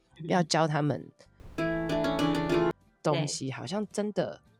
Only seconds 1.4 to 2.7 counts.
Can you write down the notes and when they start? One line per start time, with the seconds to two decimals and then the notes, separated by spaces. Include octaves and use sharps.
1.58 E3 A3 E4
1.89 E3 A3 D4
2.04 C#4
2.19 C#3 E3 A3 D4
2.35 D4
2.49 C#3 E3 A3 F4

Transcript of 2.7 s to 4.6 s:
东西好像真的